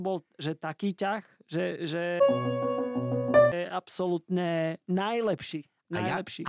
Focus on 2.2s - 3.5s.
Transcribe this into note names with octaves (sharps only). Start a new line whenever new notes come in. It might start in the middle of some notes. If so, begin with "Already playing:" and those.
Already playing: C#5
B2
B3
B3
B3
B2
B3
B2
D5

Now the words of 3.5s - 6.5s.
absolútne najlepší najlepší.